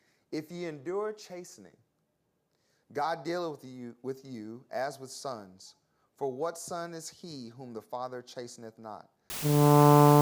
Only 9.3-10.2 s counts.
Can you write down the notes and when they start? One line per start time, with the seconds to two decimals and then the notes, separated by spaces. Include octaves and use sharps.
9.44 D3